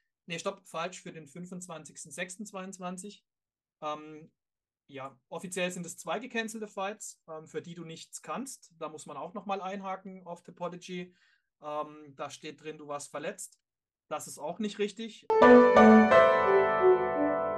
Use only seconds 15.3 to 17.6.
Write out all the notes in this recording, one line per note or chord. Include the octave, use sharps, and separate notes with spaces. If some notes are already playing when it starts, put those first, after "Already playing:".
Already playing: A4
B3 B4 D5
A3 D5 F#5
C5 E5
G4
F#4
D4